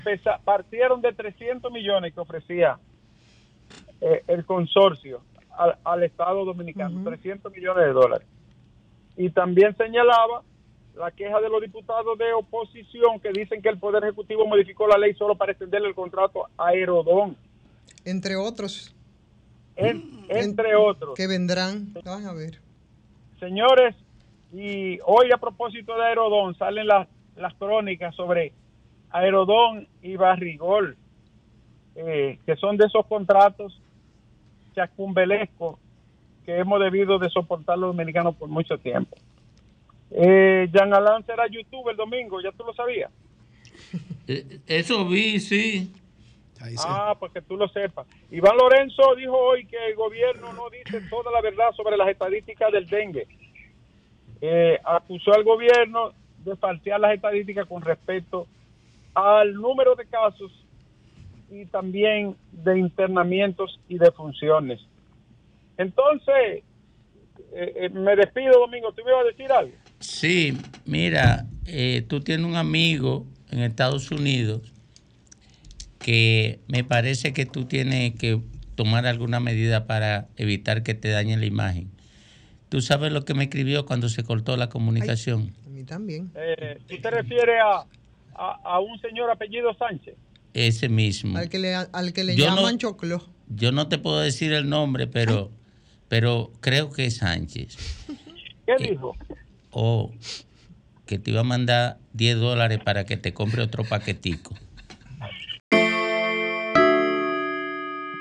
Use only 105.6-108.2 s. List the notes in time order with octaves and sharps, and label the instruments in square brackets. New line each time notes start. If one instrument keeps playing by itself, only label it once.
[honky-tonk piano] F3 A3 [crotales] C7 D7 G7
[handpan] D4 F#4 [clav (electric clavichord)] E5 [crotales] D#6 G#6